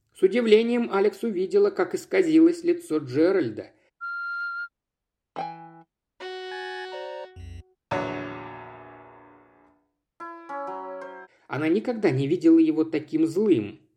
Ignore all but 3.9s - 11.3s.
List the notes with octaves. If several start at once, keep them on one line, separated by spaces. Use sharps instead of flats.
F6
E3 G5 G#5
F#4
G#5 G#6 A6
C5 D5 A#5
B1 F2
A#1 E2 D3 F#3
E4
C#4
F#3
C5